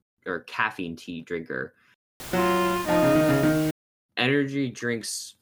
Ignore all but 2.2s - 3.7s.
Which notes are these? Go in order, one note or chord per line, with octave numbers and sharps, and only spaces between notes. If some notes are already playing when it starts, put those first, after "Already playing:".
F#3 F4
F3 D#4
C#3
D#3
C#3
D#3